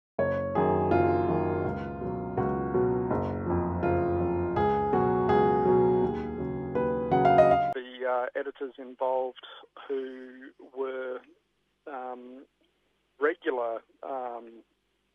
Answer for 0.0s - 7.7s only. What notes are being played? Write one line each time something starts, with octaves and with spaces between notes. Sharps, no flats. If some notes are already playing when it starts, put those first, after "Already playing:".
F#1 C#5
F#2 D#3 F#3 G#4
F#1 F4
F#2 D#3 F#3
C#2
B2 F#3
C#2 F#4
B2 F#3
F#1
F2 F3
F#1 F4
F2 F3
C#2 G#4
B2 F#3 F#4
C#2 G#4
B2 F#3
D#2
C#3 F#3
D#2 B4
C#3 F#3 F#5
F5
D#5
F5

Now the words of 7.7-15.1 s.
the uh, editors involved who were um, regular um,